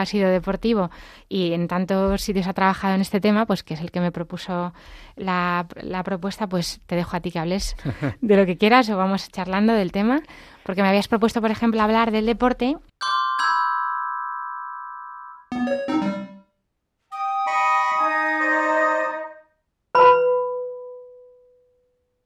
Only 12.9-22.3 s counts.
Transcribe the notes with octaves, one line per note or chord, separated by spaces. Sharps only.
C6 D6 F6 G6
B5 E6 G6 G#6
B3
C#5
C4 D#4
G3
G5 D#6
D#5 B5 C#6
D#4 G#5
C5 D5 D#5
B4 B5